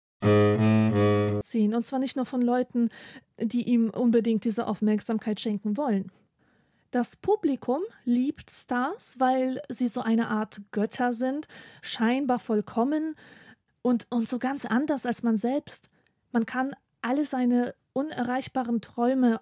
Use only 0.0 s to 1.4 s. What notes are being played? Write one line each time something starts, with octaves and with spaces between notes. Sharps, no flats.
G#2
A2
G#2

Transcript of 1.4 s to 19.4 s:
ziehen. Und zwar nicht nur von Leuten, die ihm unbedingt diese Aufmerksamkeit schenken wollen. Das Publikum liebt Stars, weil sie so eine Art Götter sind, scheinbar vollkommen und, und so ganz anders als man selbst. Man kann alle seine unerreichbaren Träume